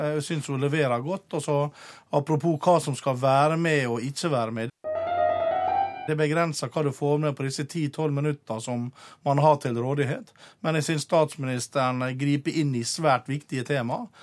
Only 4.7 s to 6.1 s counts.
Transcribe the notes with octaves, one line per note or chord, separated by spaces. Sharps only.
D#5
E5
F5
D#5
E5
E5
F#5
G5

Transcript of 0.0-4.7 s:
Jeg syns hun leverer godt. og så Apropos hva som skal være med og ikke være med.